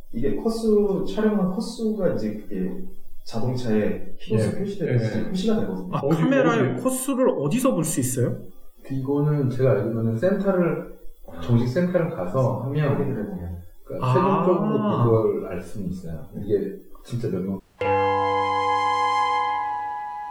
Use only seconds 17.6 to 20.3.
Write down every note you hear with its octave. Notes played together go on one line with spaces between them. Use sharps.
G2 B4 G#5 B5 C6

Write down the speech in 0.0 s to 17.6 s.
이게 컷수 촬영한 컷수가 이제 그게 자동차에 키로수 네. 표시되는 네. 표시가 되거든요. 아, 어디, 카메라의 어디? 컷수를 어디서 볼수 있어요? 이거는 제가 알기로는 센터를 정식 센터를 가서 하면 그러니까 아. 최종적으로 그걸 알 수는 있어요. 이게 진짜 몇만